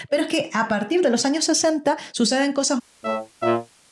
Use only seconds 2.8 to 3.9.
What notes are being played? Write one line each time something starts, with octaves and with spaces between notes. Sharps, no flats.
A2 E5
A#2 E5